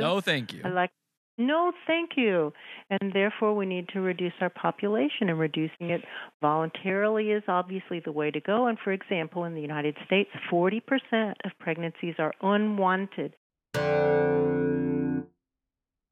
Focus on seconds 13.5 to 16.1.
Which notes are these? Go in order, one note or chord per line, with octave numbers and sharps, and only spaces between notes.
F2 D3